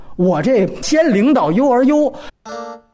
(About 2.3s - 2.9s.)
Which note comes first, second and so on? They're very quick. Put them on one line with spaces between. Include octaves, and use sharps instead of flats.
A3 D4 A#3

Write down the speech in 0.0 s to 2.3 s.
我这先领导优而优，